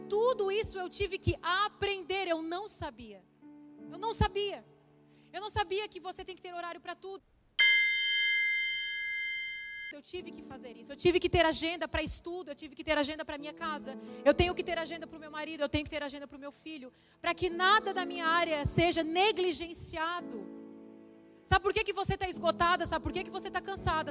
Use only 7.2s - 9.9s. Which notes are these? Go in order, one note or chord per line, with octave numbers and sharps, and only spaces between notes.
G#6 C7 G7